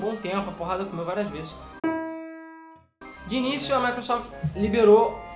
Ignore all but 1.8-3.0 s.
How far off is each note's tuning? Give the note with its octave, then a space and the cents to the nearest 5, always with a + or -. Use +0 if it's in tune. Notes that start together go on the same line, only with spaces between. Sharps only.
E4 -35